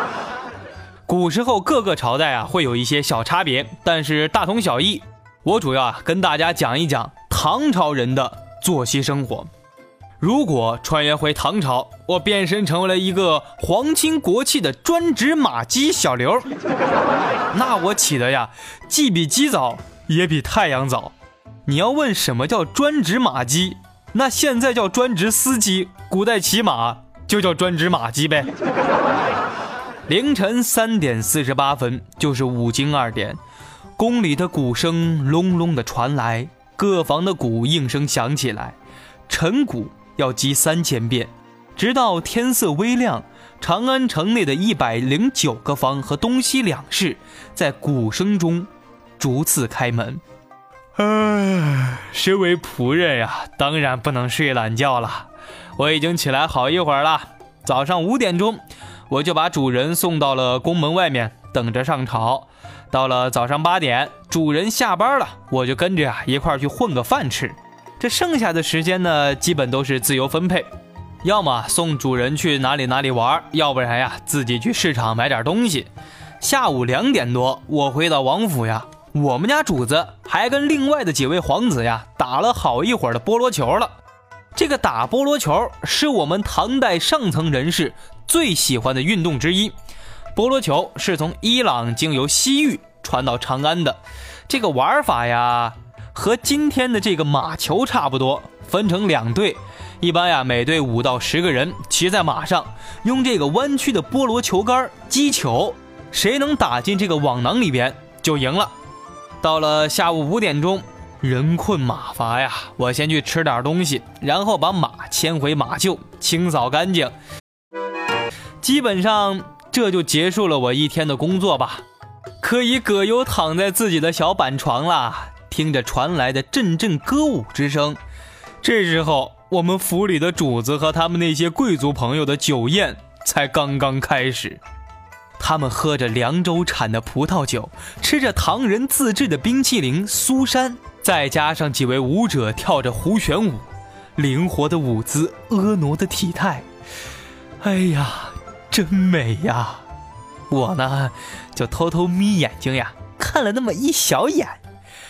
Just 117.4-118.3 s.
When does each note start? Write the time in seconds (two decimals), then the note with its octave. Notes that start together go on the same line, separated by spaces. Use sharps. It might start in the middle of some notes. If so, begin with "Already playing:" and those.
117.74 G3 E4 B4
117.94 E4 F#4 G#5
118.08 A#2 A#4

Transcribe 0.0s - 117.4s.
古时候各个朝代啊会有一些小差别，但是大同小异。我主要啊跟大家讲一讲唐朝人的作息生活。如果穿越回唐朝，我变身成为了一个皇亲国戚的专职马鸡小刘，那我起的呀既比鸡早，也比太阳早。你要问什么叫专职马鸡？那现在叫专职司机，古代骑马就叫专职马鸡呗。凌晨三点四十八分，就是午经二点，宫里的鼓声隆隆的传来，各房的鼓应声响起来，晨鼓要击三千遍，直到天色微亮。长安城内的一百零九个坊和东西两市，在鼓声中逐次开门。唉，身为仆人呀，当然不能睡懒觉了。我已经起来好一会儿了。早上五点钟，我就把主人送到了宫门外面，等着上朝。到了早上八点，主人下班了，我就跟着呀一块去混个饭吃。这剩下的时间呢，基本都是自由分配，要么送主人去哪里哪里玩，要不然呀自己去市场买点东西。下午两点多，我回到王府呀。我们家主子还跟另外的几位皇子呀打了好一会儿的菠萝球了。这个打菠萝球是我们唐代上层人士最喜欢的运动之一。菠萝球是从伊朗经由西域传到长安的。这个玩法呀，和今天的这个马球差不多，分成两队，一般呀每队五到十个人，骑在马上，用这个弯曲的菠萝球杆击球，谁能打进这个网囊里边就赢了。到了下午五点钟，人困马乏呀，我先去吃点东西，然后把马牵回马厩，清扫干净。